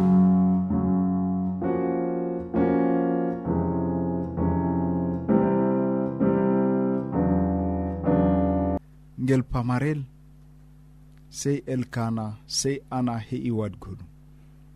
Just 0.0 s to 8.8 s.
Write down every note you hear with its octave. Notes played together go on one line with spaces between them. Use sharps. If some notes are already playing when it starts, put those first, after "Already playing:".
Already playing: F#2 C#3 F#3
F#2 C#3 F#3
F3 A#3 C#4 F#4
F3 A#3 C#4 F#4
F2 C3 E3 G#3 C#4
F2 C3 E3 G#3 C#4
C3 E3 G3 C4
C3 E3 G3 C4
E2 C#3 F#3 B3 D4
E2 C#3 F#3 B3 D4